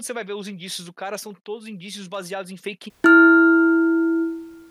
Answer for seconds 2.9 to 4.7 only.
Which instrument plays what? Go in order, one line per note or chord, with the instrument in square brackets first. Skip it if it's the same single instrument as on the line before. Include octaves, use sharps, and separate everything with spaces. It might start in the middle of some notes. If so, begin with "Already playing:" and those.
[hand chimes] E4 F6